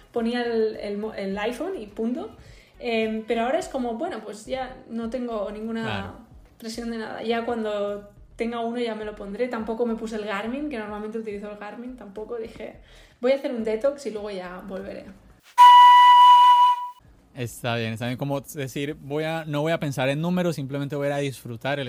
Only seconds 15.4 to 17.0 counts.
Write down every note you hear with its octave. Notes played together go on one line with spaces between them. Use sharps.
B5